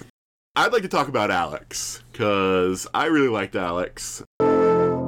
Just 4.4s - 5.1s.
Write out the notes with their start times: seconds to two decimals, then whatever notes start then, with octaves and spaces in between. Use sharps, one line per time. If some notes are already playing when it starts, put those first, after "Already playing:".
Already playing: F1 F2 C3 F3 A4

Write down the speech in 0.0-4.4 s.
I'd like to talk about Alex because I really liked Alex.